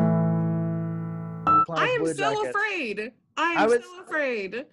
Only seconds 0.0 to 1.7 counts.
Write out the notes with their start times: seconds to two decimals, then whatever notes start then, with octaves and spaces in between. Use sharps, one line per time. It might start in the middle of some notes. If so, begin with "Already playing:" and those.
Already playing: A2 E3
1.47 E6